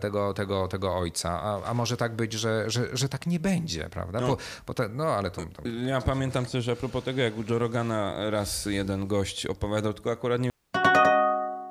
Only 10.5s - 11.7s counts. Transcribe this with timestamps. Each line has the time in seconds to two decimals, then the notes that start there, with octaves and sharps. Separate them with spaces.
10.74 F#4
10.84 F#4
10.95 D#5
11.05 D#5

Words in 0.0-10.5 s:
tego, tego, tego ojca. A, a może tak być, że, że, że tak nie będzie, prawda? Bo, bo te, no ale to, to Ja pamiętam też a propos tego, jak u Joe Rogana raz jeden gość opowiadał, tylko akurat nie